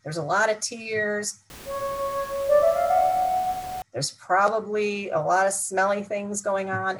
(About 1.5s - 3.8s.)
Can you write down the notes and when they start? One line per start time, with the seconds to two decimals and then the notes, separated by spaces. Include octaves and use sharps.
1.67 C#5
2.48 D5
2.61 E5
2.75 F5
2.88 F#5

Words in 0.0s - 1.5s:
There's a lot of tears.